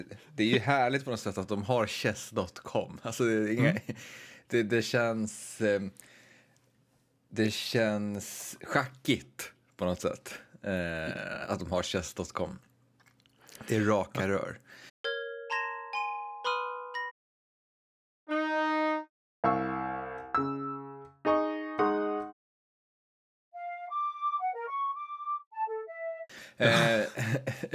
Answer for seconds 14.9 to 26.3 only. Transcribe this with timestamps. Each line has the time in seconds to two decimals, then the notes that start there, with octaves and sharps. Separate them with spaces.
15.04 A#4 C#5 F6 G#6
15.50 A5 A#5 C6 G#6 A#6 E7
15.93 G#5 C6 D#7
16.44 B4 B5 C6 D#6 F6 D#7
16.94 B5 A#6
18.29 D#4
19.44 C2 F5 C#6 E6
20.35 C#3 E6
21.25 D#4 G#4 D#5 C#6
21.79 G#3 D#4 F#5 C6 C#6 D#6
23.54 F5
23.89 D6
24.40 F#5
24.54 A#4
24.67 C#6
24.94 D6
25.52 A5
25.67 A4
25.86 E5